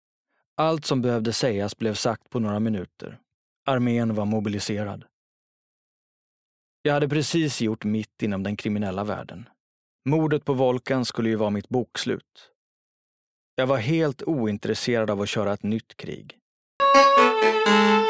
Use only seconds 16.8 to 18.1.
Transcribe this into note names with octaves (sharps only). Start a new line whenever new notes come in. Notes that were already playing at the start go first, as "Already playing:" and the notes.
Already playing: C#5
C#4
B3 A4
A3
G#3